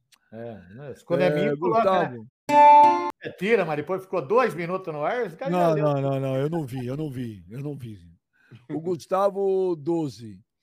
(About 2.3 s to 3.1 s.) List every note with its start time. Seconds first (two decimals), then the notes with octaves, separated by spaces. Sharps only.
2.49 D4
2.83 F4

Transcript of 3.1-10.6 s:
é, tira, mas depois ficou dois minutos no ar. Não, não, não, não, eu não vi, eu não vi, eu não vi. O Gustavo 12.